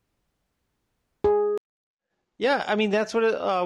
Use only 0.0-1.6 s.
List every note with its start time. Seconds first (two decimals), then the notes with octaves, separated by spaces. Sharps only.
1.24 G#4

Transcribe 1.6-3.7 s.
yeah, I mean that's what uh,